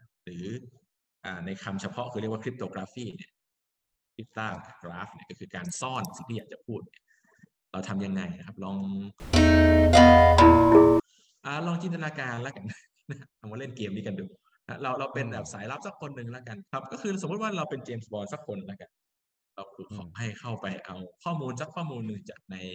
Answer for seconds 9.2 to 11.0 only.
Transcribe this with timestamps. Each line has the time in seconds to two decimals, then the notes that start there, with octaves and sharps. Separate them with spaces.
9.33 E2 A3 D#4
9.93 B3 D#5 F5
10.38 A#2 E4 B5
10.72 E4 G#4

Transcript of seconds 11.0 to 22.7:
อ่าลองจินตนาการแล้วกันเอามาเล่นเกมนี้กันดูเราเราเป็นแบบสายลับสักคนหนึ่งแล้วกันครับ ก็คือสมมติว่าเราเป็นเจมส์บอลสักคนแล้วกันเราคือขอให้เข้าไปเอาข้อมูลสักข้อมูลหนึ่งจากใน